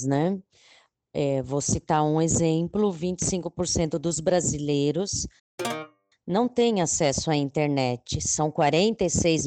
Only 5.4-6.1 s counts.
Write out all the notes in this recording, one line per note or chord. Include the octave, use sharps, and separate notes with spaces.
F3
A#3
D#3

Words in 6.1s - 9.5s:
não têm acesso à internet. São 46